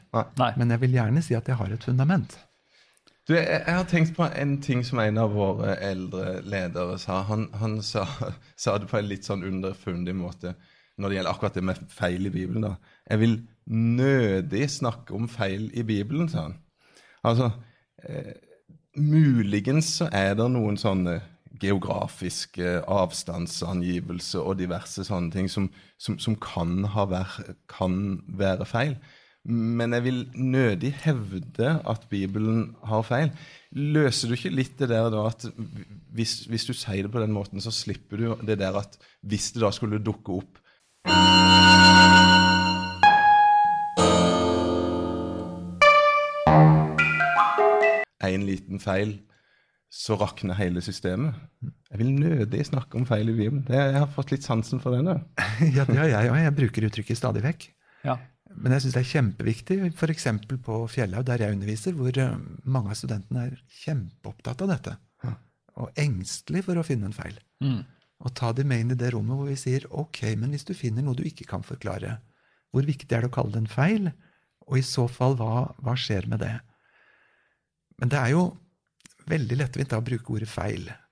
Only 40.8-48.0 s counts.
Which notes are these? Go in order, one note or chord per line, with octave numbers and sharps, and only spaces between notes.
F#2 D#4 F6 F#6
G#5
F2 A2 D#4 D5
D5
D#2
F6 B6 D7 D#7 F7
F5 F6 G6
G#5 C6 D6 D#6
G#4 E5 F#5
E5 B6 E7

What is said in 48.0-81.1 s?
en liten feil, så rakner hele systemet? Jeg vil nødig snakke om feil i Bibelen. Jeg har fått litt sansen for den. Ja, det har jeg òg. Jeg bruker uttrykket stadig vekk. Ja. Men jeg syns det er kjempeviktig, f.eks. på Fjellhaug, der jeg underviser, hvor eh, mange av studentene er kjempeopptatt av dette. Og engstelig for å finne en feil. Og ta dem med inn i det rommet hvor vi sier ok, men hvis du finner noe du ikke kan forklare, hvor viktig er det å kalle det en feil? Og i så fall, hva, hva skjer med det? Men det er jo veldig lettvint å bruke ordet feil.